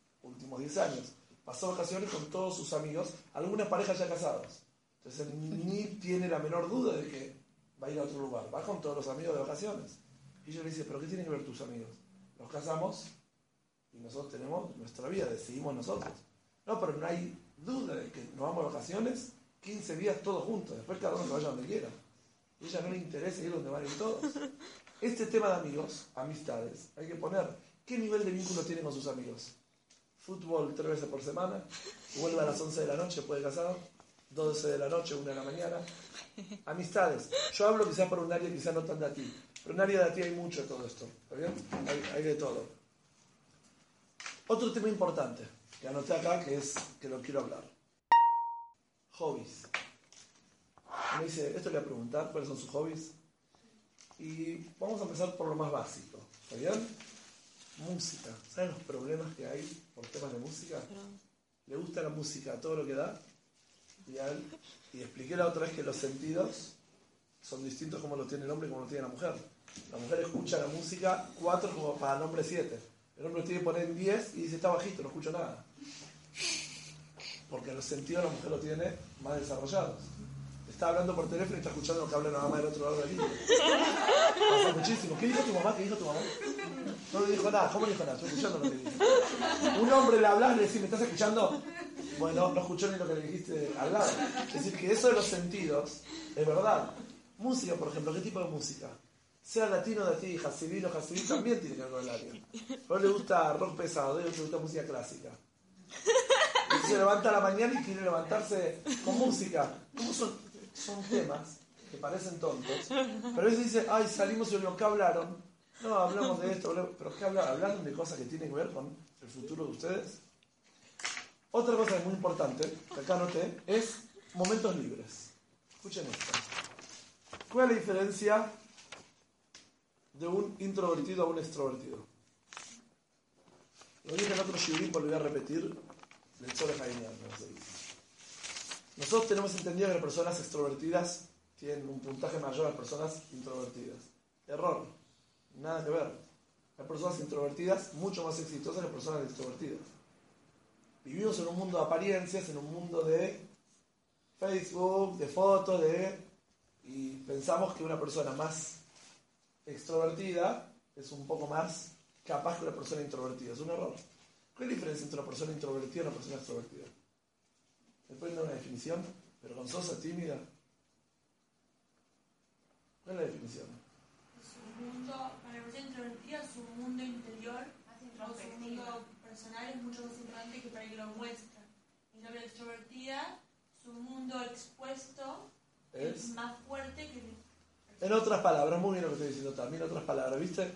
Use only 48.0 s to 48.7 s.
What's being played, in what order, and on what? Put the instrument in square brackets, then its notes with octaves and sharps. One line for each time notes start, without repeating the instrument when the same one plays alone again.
[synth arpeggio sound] A#5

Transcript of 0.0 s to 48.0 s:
últimos 10 años, pasó vacaciones con todos sus amigos, algunas parejas ya casados. Entonces él ni tiene la menor duda de que va a ir a otro lugar, va con todos los amigos de vacaciones. Y yo le dice, pero ¿qué tienen que ver tus amigos? Nos casamos y nosotros tenemos nuestra vida, decidimos nosotros. No, pero no hay duda de que nos vamos a vacaciones 15 días todos juntos, después cada uno que vaya donde quiera. A ella no le interesa ir donde van todos. Este tema de amigos, amistades, hay que poner qué nivel de vínculo tiene con sus amigos. Fútbol tres veces por semana, vuelve a las 11 de la noche, puede casar, 12 de la noche, 1 de la mañana. Amistades. Yo hablo quizás por un área quizás no tan de ti, pero en área de ti hay mucho de todo esto. ¿Está bien? Hay, hay de todo. Otro tema importante que anoté acá que es que lo quiero hablar.